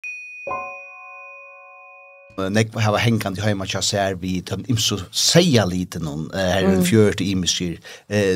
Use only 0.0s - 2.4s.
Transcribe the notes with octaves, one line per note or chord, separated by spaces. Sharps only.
D#7
C#5 F#5 C6